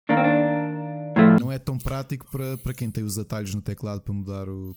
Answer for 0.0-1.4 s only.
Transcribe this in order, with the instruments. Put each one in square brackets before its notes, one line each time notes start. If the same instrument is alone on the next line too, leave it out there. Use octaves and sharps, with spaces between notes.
[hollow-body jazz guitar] D#3 A#3 D4
C4
D4
A2 F3 A3